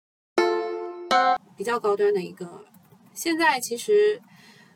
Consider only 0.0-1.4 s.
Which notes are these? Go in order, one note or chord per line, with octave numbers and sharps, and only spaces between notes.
F4 A4
C4 F#5